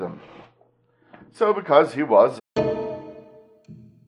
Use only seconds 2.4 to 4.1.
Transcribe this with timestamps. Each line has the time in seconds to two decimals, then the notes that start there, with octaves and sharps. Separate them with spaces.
2.57 A3 D#4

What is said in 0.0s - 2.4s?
them so, because he was